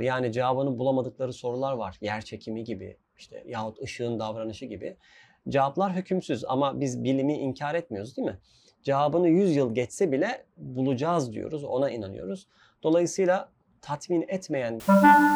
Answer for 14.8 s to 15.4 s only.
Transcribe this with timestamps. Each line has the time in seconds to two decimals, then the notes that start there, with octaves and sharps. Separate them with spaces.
14.88 G3
15.03 D4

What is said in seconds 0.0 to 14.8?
Yani cevabını bulamadıkları sorular var. Yer çekimi gibi işte yahut ışığın davranışı gibi. Cevaplar hükümsüz ama biz bilimi inkar etmiyoruz değil mi? Cevabını 100 yıl geçse bile bulacağız diyoruz, ona inanıyoruz. Dolayısıyla tatmin etmeyen